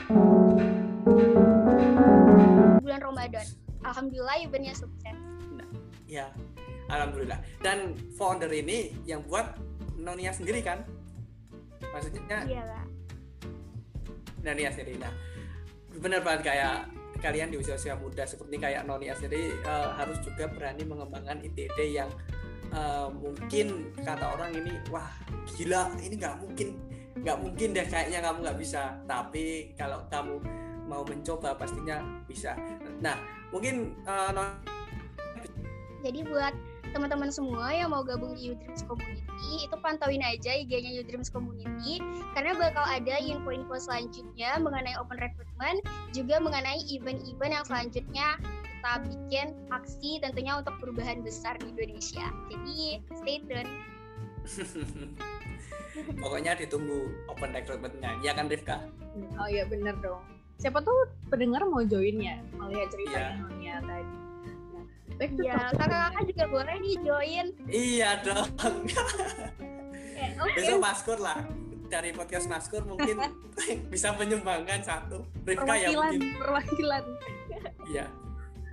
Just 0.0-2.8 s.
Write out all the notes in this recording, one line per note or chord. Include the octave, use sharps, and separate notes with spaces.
A3
F#3 G#3
G3 A3
G#3 A#3
G3 A3
B3 C#4
B3 C#4
F#3 G#3
F#3 G#3
G3 A3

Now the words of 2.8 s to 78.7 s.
bulan Ramadan. Alhamdulillah eventnya sukses. Nah, ya, alhamdulillah. Dan founder ini yang buat Nonia sendiri kan? Maksudnya? Iya lah. Nonia sendiri. Nah, benar banget kayak kalian di usia-usia muda seperti kayak Nonia sendiri uh, harus juga berani mengembangkan ide-ide yang uh, mungkin kata orang ini wah gila ini nggak mungkin nggak mungkin deh kayaknya kamu nggak bisa. Tapi kalau kamu mau mencoba pastinya bisa. Nah mungkin uh, jadi buat teman-teman semua yang mau gabung di Udreams Community itu pantauin aja IG-nya Udreams Community karena bakal ada info-info selanjutnya mengenai open recruitment juga mengenai event-event yang selanjutnya kita bikin aksi tentunya untuk perubahan besar di Indonesia. Jadi stay tune. Pokoknya ditunggu open recruitmentnya, ya kan Rifka? Oh iya bener dong. Siapa tuh pendengar mau join ya, melihat ceritanya yeah. tadi. Baik ya, kakak-kakak juga boleh nih join. Iya dong. okay. Besok maskur lah dari podcast Maskur mungkin bisa menyumbangkan satu. Rifka ya mungkin. Perwakilan. Iya